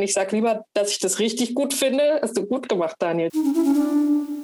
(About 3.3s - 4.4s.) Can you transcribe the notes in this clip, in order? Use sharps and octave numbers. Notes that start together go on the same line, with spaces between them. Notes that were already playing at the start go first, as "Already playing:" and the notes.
D#4
C#4
E4
C#4
D4